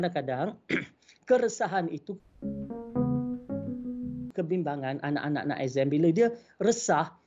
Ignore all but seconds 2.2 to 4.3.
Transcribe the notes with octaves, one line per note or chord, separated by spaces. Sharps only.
C#2 C#3 G#3 C#4
A#3
E2 C#3 E3 G#3 B3
G#2 E3 G#3 C#4
B3
B3
D#2 C#3 E3 G#3